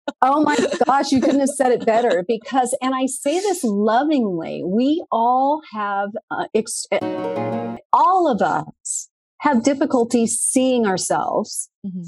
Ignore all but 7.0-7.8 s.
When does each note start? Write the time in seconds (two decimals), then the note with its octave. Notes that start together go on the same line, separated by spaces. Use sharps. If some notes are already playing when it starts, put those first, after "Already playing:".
7.01 F#3 D#4 F#4
7.18 F#3
7.24 A#4
7.36 A#2 F4 G#4
7.52 A#2 A#3